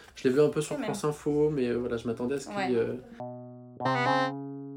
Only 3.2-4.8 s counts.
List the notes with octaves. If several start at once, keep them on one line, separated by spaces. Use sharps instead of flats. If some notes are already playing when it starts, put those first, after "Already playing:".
Already playing: B2
B2
C3 C4
B3
C#3 C4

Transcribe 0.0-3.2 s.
Je l'ai vu un peu sur France Info, mais voilà, je m'attendais à ce qu'il